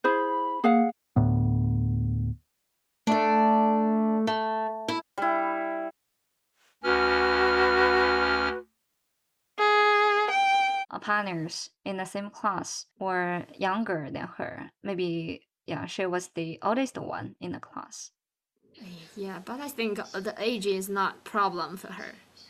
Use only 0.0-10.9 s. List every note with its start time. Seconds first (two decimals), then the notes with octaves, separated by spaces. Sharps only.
0.04 E4 G#4 C5 B5
0.64 A#3 G#4 F5 F#5
1.16 D2 A2 B3
3.07 A3 D4 D5
4.27 A3
4.88 E4
5.18 G3 E4
6.83 D2 C#4 F#4 B4 F6
9.59 G#4
10.31 G5